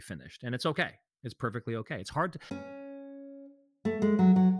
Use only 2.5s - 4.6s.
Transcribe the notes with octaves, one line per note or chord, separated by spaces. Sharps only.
C#4
A3
G#3
F#3
F#3